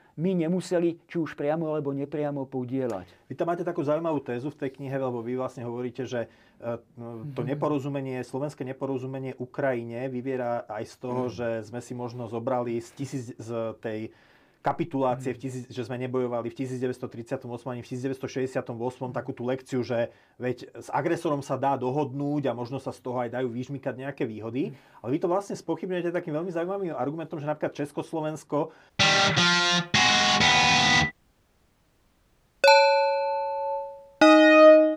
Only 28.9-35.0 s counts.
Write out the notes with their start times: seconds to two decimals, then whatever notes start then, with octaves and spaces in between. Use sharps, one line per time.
29.00 D#3 G3
29.38 F3
29.95 G#3 F#4
30.41 D#2 B3
32.64 C#5 A5
34.21 D#4 D#5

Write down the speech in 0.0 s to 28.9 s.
my nemuseli či už priamo alebo nepriamo podielať. Vy tam máte takú zaujímavú tézu v tej knihe, lebo vy vlastne hovoríte, že e, to mhm. neporozumenie, slovenské neporozumenie Ukrajine vyviera aj z toho, mm. že sme si možno zobrali z, tisíc, z tej kapitulácie, v tisíc, že sme nebojovali v 1938 ani v 1968 takú tú lekciu, že veď s agresorom sa dá dohodnúť a možno sa z toho aj dajú vyžmykať nejaké výhody. Ale vy to vlastne spochybňujete takým veľmi zaujímavým argumentom, že napríklad Československo,